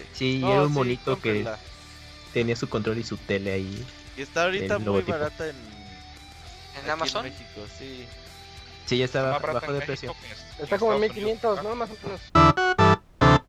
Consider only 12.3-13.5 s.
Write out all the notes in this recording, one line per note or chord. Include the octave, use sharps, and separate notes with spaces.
E2 D3 E4
F#4
G2 E3 A4
D2 C3 E3 A4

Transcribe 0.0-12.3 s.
Sí, No, era un sí, monito que. Tenía su control y su tele ahí. Y está ahorita muy logotipo. barata en, ¿En aquí Amazon? México, sí. Sí, ya está Más bajo, de precio. en- Está como en Estados Unidos, 1500, ¿verdad? ¿no? Más o menos.